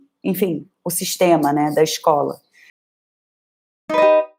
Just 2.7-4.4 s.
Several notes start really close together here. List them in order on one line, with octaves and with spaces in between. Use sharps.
D#4 B4 D#5 G4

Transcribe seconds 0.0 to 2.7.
enfim, o sistema, né, da escola.